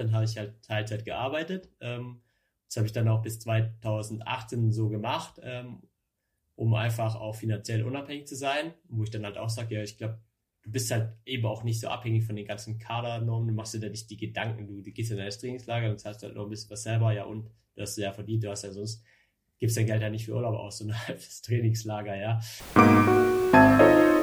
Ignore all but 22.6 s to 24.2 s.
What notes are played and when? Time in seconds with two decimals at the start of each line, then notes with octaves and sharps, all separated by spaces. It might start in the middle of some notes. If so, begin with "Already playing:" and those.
22.76 G#2 B2 A#3 D6 D7
23.07 F#4
23.53 G#1 C4 E5 A5 G#6 D#7
23.79 D#4 F4 A4 C5 C#5 D#5